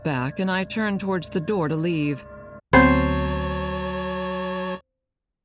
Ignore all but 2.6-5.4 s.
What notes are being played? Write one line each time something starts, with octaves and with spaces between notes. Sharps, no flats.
D2 F#3 B3 C4 C5 C#5 A5 B5